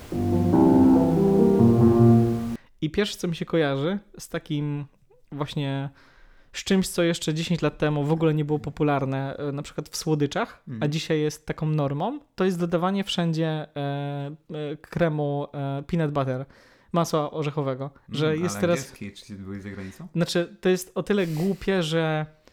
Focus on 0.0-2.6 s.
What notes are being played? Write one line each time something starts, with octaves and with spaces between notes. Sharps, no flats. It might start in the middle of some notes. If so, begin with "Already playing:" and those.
G1
F3
C2
F2
E3
G3
A#3
A#2
A#2